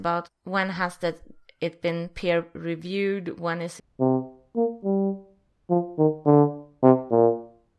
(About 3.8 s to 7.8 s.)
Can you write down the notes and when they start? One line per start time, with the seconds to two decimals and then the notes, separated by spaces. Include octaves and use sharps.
4.00 C3
4.56 A#3
4.84 G3
5.70 F3
5.98 D#3
6.26 D3
6.83 C3
7.11 A#2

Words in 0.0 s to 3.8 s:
about when has that it been peer reviewed when is